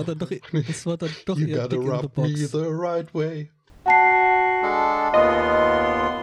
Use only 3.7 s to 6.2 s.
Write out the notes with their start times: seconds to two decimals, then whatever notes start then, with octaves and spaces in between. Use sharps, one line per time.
3.86 F#4 F#5 A5 C7
4.63 G#3 D4 A4
5.14 D#2 B3 F4 D#5 C6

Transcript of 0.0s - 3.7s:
war dann doch, das war dann doch You eher gotta Dick in the rub me Box. the right way.